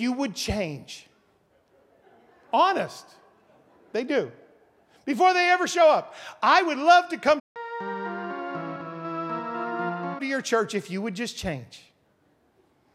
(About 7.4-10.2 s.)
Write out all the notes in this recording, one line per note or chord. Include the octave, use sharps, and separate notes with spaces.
A#4
G3
F4
C#4
E3
E3
E4
A#3
F4
F3
C#4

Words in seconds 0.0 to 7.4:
you would change. Honest. They do. Before they ever show up, I would love to come